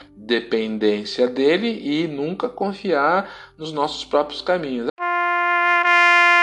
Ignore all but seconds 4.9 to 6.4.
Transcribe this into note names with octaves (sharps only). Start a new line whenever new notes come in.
F4
F4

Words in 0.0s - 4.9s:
dependência dele e nunca confiar nos nossos próprios caminhos.